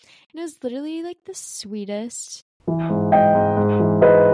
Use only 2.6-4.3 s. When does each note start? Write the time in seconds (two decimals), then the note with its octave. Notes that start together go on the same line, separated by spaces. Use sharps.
2.67 E3
2.89 G#2
3.12 G#2 D#5 G5
3.35 G#2
3.57 G#2
3.80 E3
4.02 G#2 B4 D#5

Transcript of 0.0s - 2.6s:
And it was literally like the sweetest